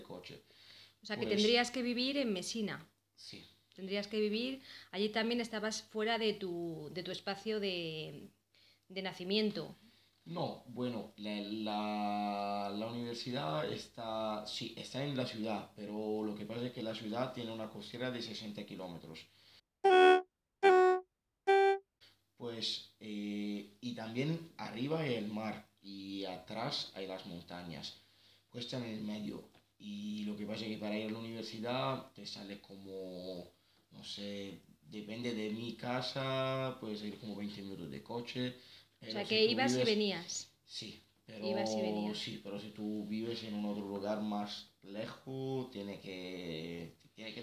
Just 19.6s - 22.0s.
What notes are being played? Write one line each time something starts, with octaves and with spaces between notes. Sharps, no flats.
G4
F#4
G4
F#4
G4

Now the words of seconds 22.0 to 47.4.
Pues, eh, y también arriba hay el mar y atrás hay las montañas. Pues está en el medio. Y lo que pasa es que para ir a la universidad te sale como, no sé, depende de mi casa, puede ser como 20 minutos de coche. O sea, que ibas y vives- venías. Sí, pero, Ibas y venías. sí, pero si tú vives en un otro lugar más lejos, tiene que, tiene que